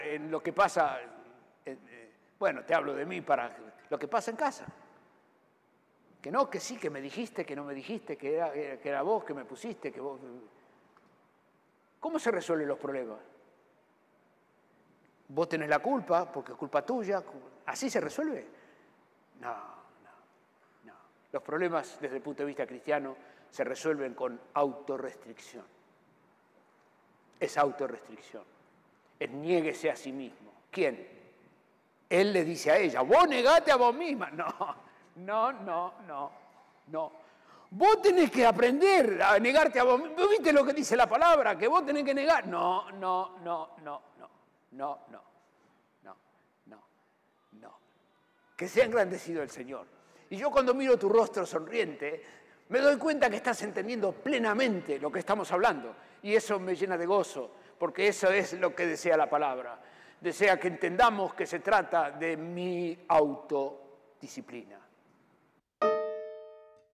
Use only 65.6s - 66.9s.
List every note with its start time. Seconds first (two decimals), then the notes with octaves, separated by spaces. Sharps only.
65.82 A4 D#5